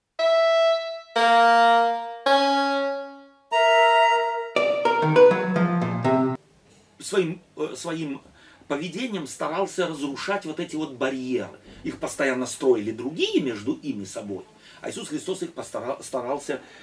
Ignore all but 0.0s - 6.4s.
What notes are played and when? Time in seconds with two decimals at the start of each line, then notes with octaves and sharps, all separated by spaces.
0.19 E5
1.16 A#3
2.26 C#4
3.52 A#4 E5 A#5
4.56 D5
4.85 A#4
5.02 D#3
5.16 B4
5.31 F#3
5.56 F3
5.82 A#2
6.04 C3